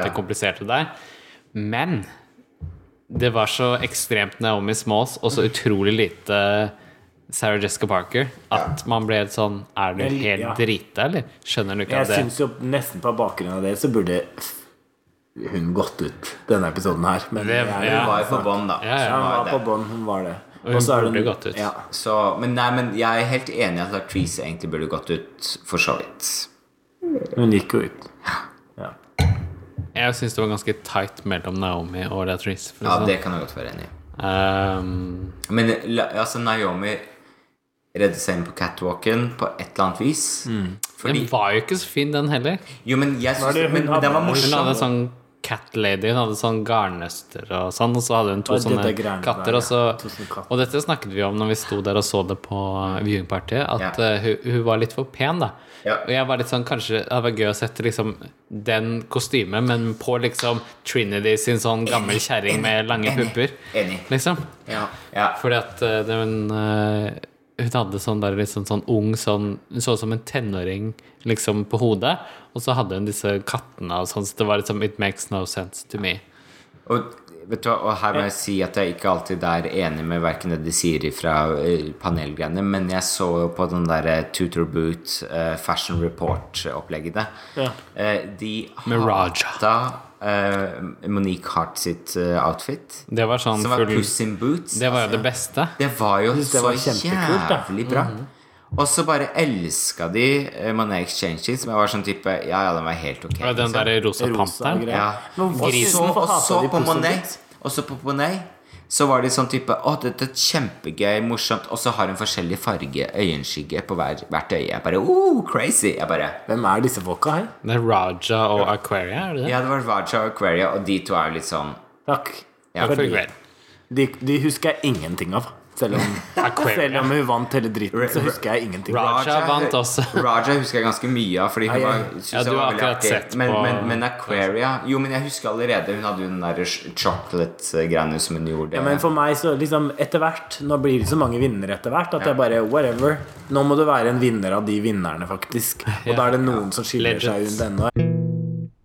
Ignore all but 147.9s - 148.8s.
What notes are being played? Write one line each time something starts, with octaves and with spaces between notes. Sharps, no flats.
A#2 E3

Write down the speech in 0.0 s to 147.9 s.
det ja. kompliserte der. Men det var så ekstremt Naomi Smalls og så utrolig lite Sarah Jessica Parker at man ble helt sånn Er du helt ja. drita, eller? Skjønner du ikke Jeg at det syns jo nesten på bakgrunn av det så burde hun gått ut denne episoden her. Men Det- ja. Hun var jo på bånn, da. Ja, ja. Hun var var på bånn, hun var det. Og så er burde gått ut. Ja. Så, men, nei, men jeg er helt enig i at Latrice egentlig burde gått ut, for så vidt. Hun gikk jo ut. Ja. Jeg syns det var ganske tight mellom Naomi og Latrice. Ja, sånn. det kan jeg godt være enig i. Um, Men altså, Naomi redde seg inn på catwalken på et eller annet vis. Fordi den var jo ikke så fin, den heller. Jo, men jeg synes, det men, men den var morsom. Hun hadde sånn cat lady, hun hadde sånn garnnøster og sånn, og så hadde hun to Og sånne katter. Og, så, ja. Og dette snakket vi om når vi sto der og så det på viewingpartiet, at Ja. uh, hun, hun var litt for pen, da. Ja. Og jeg var litt sånn, kanskje det hadde vært gøy å sette liksom den kostymen, men på liksom Trinity sin sånn gammel kjerring med lange pupper. Liksom. Fordi at uh, den eh, Hun hadde sånn der liksom sånn ung sånn Hun så ut som en tenåring liksom på hodet, og så hadde hun disse kattene og sånn, så det var liksom It makes no sense to me. Og, vet du, hva, og her må jeg si at jeg ikke alltid er enig med verken det de sier fra eh, panelgreiene, men jeg så jo på den der eh, Tutor Boot uh, Fashion Report-opplegget. Ja. Uh, de Med Raja. Eh, Monique Hart sitt eh, outfit, Det var sånn som var full Puss in Boots. Det var jo det beste. Det var jo det så var jævlig bra. Og så bare elska de uh, Monet Exchange som jeg var sånn type Ja, ja, den var helt ok. Og den derre rosa panteren. Ja. Og så, på Monet Og så på Monet Så var det sånn type Å, dette er kjempegøy, morsomt. Og så har hun forskjellig farge øyenskygge på hver, hvert øye. Jeg bare oh, crazy. Jeg bare Hvem er disse folka her? Det er Raja og Aquaria, er det det? Ja, det var Raja og Aquaria, og de to er jo litt sånn Takk. Ja, Takk for de, greit. de, de husker jeg ingenting av. Selv om, selv om hun vant hele dritten, så husker jeg ingenting. Raja vant også. Raja husker jeg ganske mye av. Fordi hun Ja, var, ja. Ja, du har akkurat artig. sett men, på- men, men Aquaria Jo, men jeg husker allerede hun hadde jo den der chocolate-greiene som hun gjorde. Ja, men for meg så liksom etter hvert Nå blir det så mange vinnere etter hvert at jeg bare whatever. Nå må du være en vinner av de vinnerne, faktisk. Og da er det noen som skiller seg ut ennå.